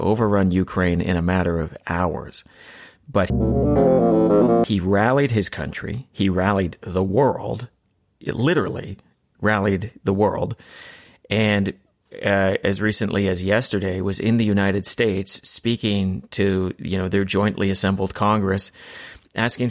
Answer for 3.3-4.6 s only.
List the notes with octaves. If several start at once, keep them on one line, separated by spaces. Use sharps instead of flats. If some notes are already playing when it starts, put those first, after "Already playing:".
Already playing: C#2 B2 G3 A#3
A2
C#3
D3
C#3 F3 A3 C4
C3
A#2
A2
G#2
B2
A#2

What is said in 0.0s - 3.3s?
overrun Ukraine in a matter of hours. But